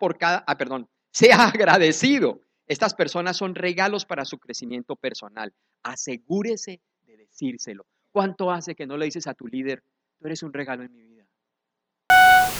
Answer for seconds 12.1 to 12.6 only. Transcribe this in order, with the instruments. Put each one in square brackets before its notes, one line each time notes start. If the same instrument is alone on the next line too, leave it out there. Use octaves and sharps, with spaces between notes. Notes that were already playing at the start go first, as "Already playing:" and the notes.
Already playing: [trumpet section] F#5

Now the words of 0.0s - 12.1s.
por cada, ah, perdón, sea agradecido. Estas personas son regalos para su crecimiento personal. Asegúrese decírselo. ¿Cuánto hace que no le dices a tu líder, tú eres un regalo en mi vida?